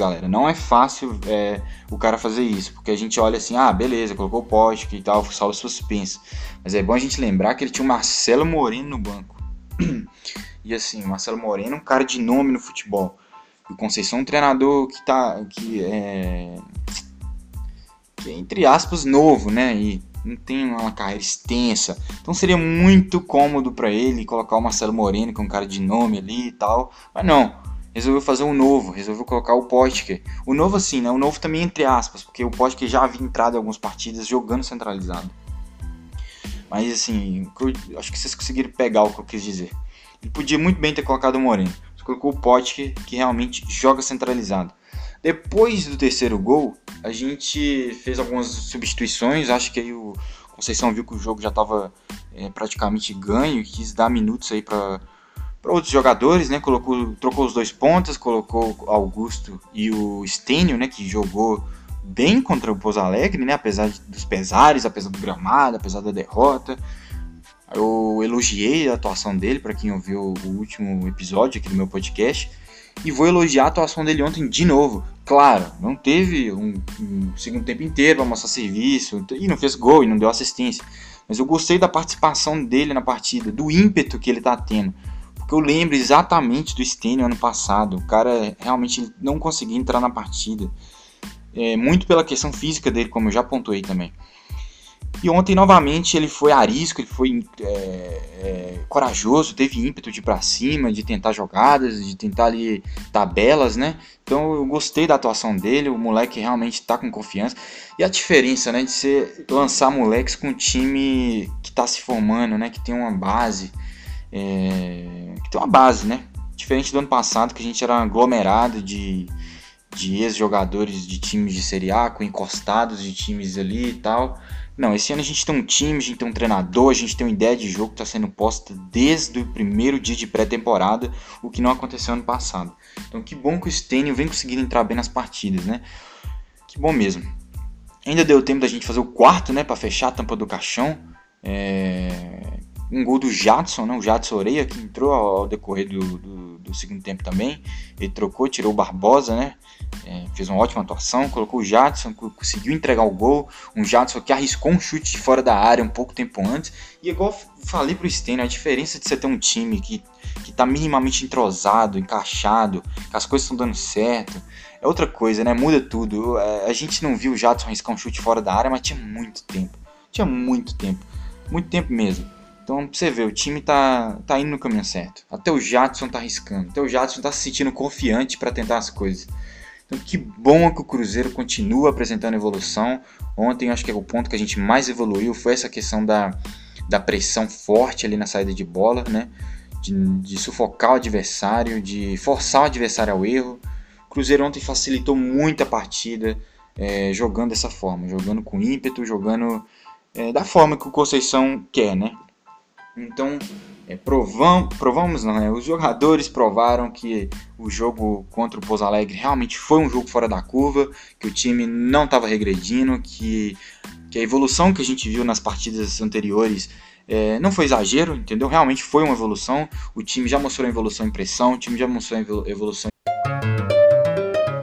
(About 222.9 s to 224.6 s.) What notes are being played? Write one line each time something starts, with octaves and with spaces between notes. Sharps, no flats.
F5
C#3
A2
G2
D5
C3
E3
G3
D#5
C#3